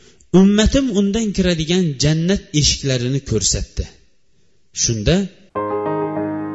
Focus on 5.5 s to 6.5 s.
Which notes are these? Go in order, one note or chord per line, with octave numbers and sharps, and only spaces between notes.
G#2 C5
G#4
D#3 D#4
G#4
G#2 D#5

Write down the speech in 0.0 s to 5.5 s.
ummatim undan kiradigan jannat eshiklarini ko'rsatdi. Shunda